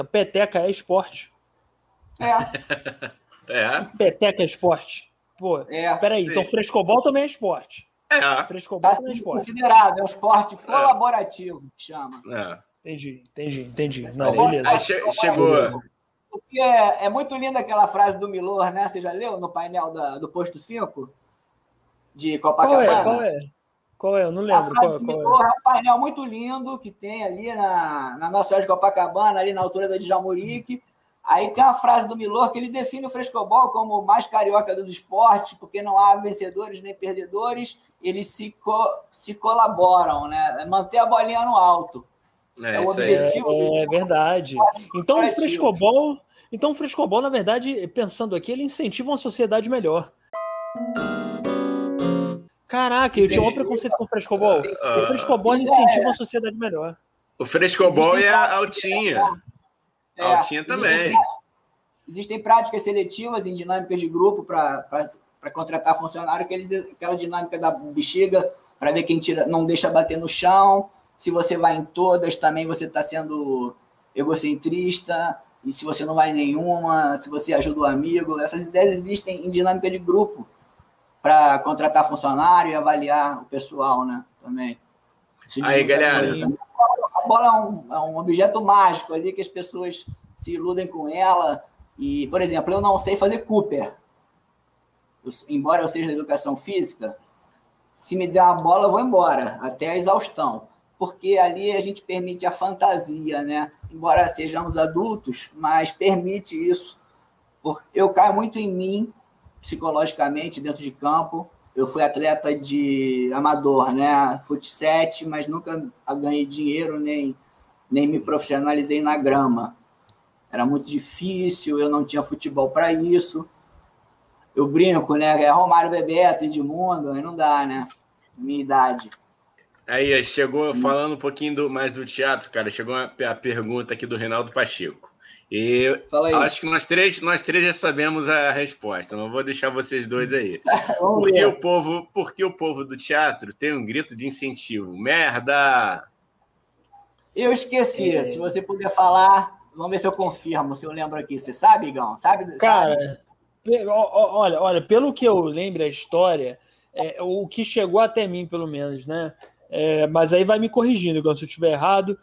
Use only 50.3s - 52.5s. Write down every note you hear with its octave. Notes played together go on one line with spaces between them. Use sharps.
E5 C6 D#6
A#3 B3 E5
G2 D#3 G#3 F6
G3 B3 C#4 F#4 B4 C#5
C#3 F3 A#3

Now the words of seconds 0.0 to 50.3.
Peteca é esporte? É. é. Peteca é esporte? Pô, é, peraí, sim. então frescobol também é esporte. É. Frescobol tá também é esporte. Considerado, é um esporte colaborativo, que chama. É. Entendi, entendi, entendi. Não, beleza. Aí chegou, porque é, é, muito linda aquela frase do Milor, né? Você já leu no painel da, do posto 5? De Copacabana? Qual é? Qual é? Qual é? Eu não lembro. A qual, qual Milor é? é? um painel muito lindo que tem ali na, na nossa cidade de Copacabana, ali na altura da Djamurique. Aí tem a frase do Milor que ele define o frescobol como o mais carioca dos esportes, porque não há vencedores nem perdedores, eles se, co se colaboram, né? Manter a bolinha no alto. É, é o objetivo. É, é verdade. Então o frescobol, então o frescobol, na verdade, pensando aqui, ele incentiva uma sociedade melhor.